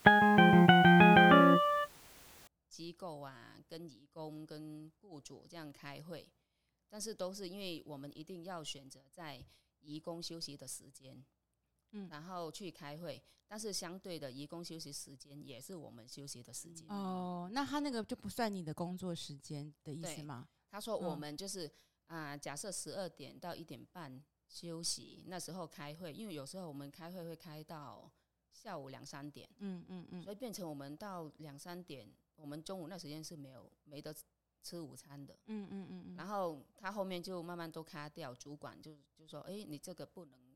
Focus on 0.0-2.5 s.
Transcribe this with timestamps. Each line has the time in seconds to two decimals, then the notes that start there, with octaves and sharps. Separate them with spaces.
0.06 G#3 G#5
0.22 G#3
0.38 F3 G5
0.53 F3
0.68 F3 F#5
0.84 F3 G5
1.00 G#3 G#5
1.16 F3 G5
1.31 C#4 D5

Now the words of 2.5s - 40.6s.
机构啊，跟义工、跟雇主这样开会，但是都是因为我们一定要选择在义工休息的时间，嗯，然后去开会，但是相对的义工休息时间也是我们休息的时间。哦，那他那个就不算你的工作时间的意思吗？他说我们就是啊、呃，假设十二点到一点半。休息那时候开会，因为有时候我们开会会开到下午两三点，嗯嗯嗯，所以变成我们到两三点，我们中午那时间是没有没得吃午餐的，嗯嗯嗯，然后他后面就慢慢都卡掉，主管就就说，哎，你这个不能